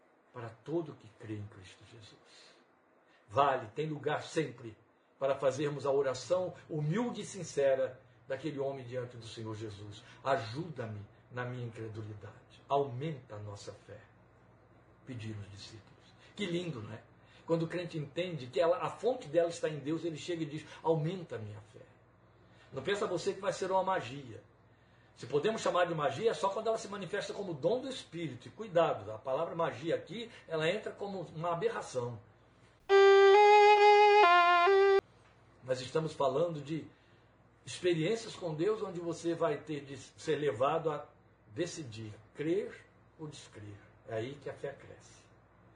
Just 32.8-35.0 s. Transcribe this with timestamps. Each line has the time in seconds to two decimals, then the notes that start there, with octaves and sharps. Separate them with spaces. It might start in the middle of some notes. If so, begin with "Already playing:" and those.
32.90 G4
33.34 G#4
33.79 G#4
34.23 F4
34.66 G4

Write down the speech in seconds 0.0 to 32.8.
para todo que crê em Cristo Jesus. Vale, tem lugar sempre para fazermos a oração humilde e sincera daquele homem diante do Senhor Jesus. Ajuda-me na minha incredulidade. Aumenta a nossa fé. Pedir os discípulos. Que lindo, não é? Quando o crente entende que ela, a fonte dela está em Deus, ele chega e diz: aumenta a minha fé. Não pensa você que vai ser uma magia. Se podemos chamar de magia, é só quando ela se manifesta como dom do Espírito. E cuidado, a palavra magia aqui, ela entra como uma aberração.